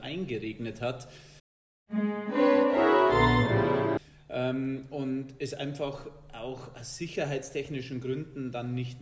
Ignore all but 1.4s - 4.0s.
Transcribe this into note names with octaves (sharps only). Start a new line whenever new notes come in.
G#3
C4 D4 B4 C#5
E4 F#4 G#4 A#4 C#5 E5
A#1 D3 B3 A#5 C6 A6
A2 C#3 F3 G3 E4